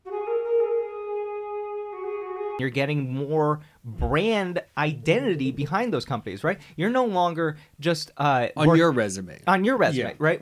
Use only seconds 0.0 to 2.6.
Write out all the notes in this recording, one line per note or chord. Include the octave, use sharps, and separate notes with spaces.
F#4
G#4
A#4
A#4
G#4
F#4
G#4
F#4
G#4